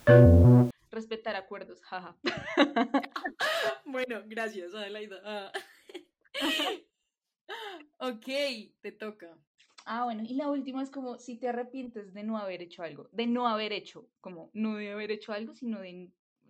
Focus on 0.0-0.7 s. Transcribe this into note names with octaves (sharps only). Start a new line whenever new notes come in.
B2 B3 F4 B4 D5
F2
B2